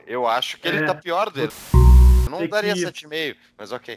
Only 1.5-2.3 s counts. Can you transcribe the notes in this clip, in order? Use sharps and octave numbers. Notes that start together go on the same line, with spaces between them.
B1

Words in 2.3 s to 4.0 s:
Não daria que, 7,5, mas ok.